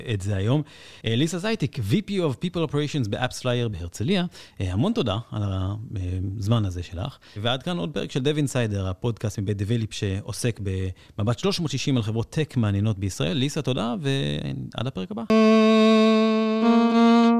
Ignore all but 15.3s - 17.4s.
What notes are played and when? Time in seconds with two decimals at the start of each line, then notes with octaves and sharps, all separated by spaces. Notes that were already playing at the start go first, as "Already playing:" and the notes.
Already playing: A3
16.62 A#3
16.93 A#3